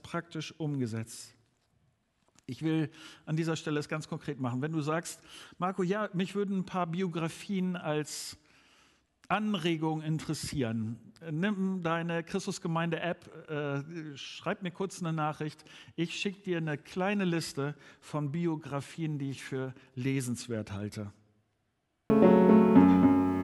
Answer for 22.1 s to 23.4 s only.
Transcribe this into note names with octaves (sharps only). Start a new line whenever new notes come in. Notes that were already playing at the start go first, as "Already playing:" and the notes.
Already playing: C#3 A3
F#3
A3
F#2
F#2